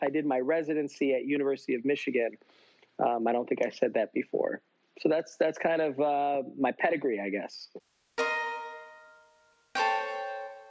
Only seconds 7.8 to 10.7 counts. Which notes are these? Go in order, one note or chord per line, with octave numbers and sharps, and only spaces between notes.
A#4 D#5 C6
A4 C5 C#5 G5